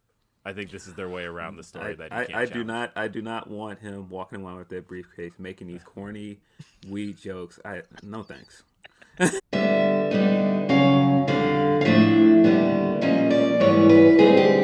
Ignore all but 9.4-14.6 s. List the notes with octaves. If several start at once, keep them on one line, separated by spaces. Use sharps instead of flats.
D3 G3 B3 E5
D3 G3 B3 D#4
F#2 C#3 F#3 C#4 F5
F2 D3 G3 F5
F5
A2 F3 A3 D4 E5
D#2 D3 G3 B3
A#2 F3 A#3 C#4 D#5
D5
G#2 E3 G3 B3 C#5
B4
F2 D3 G3 C4 D#4 G#4
G4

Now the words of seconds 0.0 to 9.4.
I think this is their way around the story I, that he I, can't I do not. I do not want him walking around with that briefcase, making these corny weed jokes. I no thanks.